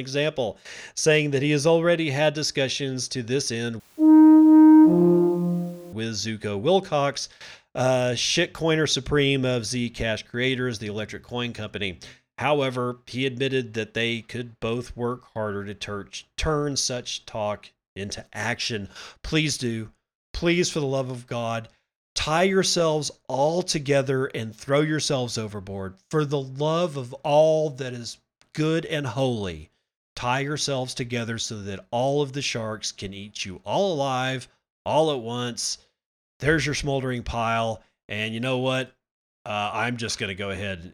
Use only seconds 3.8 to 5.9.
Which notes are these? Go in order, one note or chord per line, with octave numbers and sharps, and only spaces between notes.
D#4
F3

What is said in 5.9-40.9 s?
with Zooko Wilcox, uh, shitcoiner supreme of Zcash creators, the Electric Coin Company. However, he admitted that they could both work harder to tur- turn such talk into action. Please do. Please, for the love of God, tie yourselves all together and throw yourselves overboard. For the love of all that is good and holy, tie yourselves together so that all of the sharks can eat you all alive, all at once. There's your smoldering pile. And you know what? Uh, I'm just going to go ahead